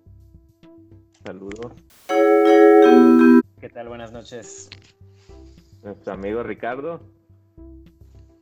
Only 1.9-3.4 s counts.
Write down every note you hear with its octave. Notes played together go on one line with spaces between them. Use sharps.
E4 G#4 C#5 F#5
E4 G#4 C#5 F#5
B3 E4 G4
B3 E4 G4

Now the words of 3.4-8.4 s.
¿Qué tal? Buenas noches. Nuestro amigo Ricardo.